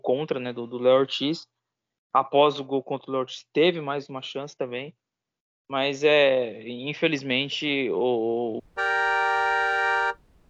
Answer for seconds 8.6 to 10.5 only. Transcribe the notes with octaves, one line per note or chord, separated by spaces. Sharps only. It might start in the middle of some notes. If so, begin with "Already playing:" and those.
G4 A#4 D5 G5 A#5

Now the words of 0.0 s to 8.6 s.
contra, né, do, do Léo Ortiz. Após o gol contra o Léo Ortiz, teve mais uma chance também. Mas é, infelizmente, o,